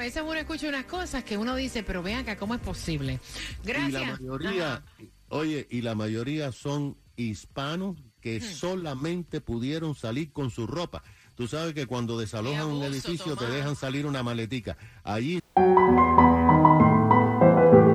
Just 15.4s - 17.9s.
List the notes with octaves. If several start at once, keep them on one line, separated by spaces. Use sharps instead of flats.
F#3 G5
B5
E2
C6
E2 B5
D#3 B5
B5
A2 C6
B3 B5
E3 C5
B4
A2 G4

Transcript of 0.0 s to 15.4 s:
veces uno escucha unas cosas que uno dice, pero vean acá, ¿cómo es posible? Gracias. Y la mayoría, Ajá. oye, y la mayoría son hispanos que solamente pudieron salir con su ropa. Tú sabes que cuando desalojan un edificio te dejan salir una maletica. Allí